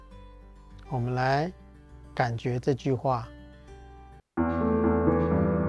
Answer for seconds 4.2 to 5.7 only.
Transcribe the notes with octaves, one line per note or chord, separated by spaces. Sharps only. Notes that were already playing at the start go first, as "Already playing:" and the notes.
E2
A3
E2
E3
G2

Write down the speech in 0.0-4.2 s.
我们来感觉这句话：